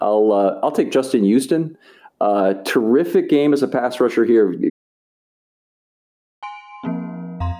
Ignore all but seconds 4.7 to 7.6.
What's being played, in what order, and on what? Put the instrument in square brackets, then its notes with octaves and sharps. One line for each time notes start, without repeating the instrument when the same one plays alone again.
[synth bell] G#5 C6 D7
F3 A#3 C4
[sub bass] F2 [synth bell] F5 A#5 C6